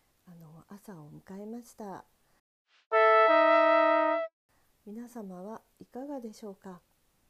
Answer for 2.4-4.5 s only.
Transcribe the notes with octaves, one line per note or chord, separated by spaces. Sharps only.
A4 E5
D#4